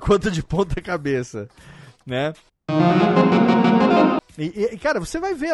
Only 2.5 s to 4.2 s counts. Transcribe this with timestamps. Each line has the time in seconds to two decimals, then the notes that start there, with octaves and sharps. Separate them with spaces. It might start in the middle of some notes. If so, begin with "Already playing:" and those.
2.69 D#3
2.80 F3
2.90 F#3
2.99 F3 G#3
3.16 G#3 C4
3.32 F#3 A#3
3.48 F#3 A#3
3.64 F#3 A#3
3.80 G#3 C4
3.90 F4
3.96 C4 D#4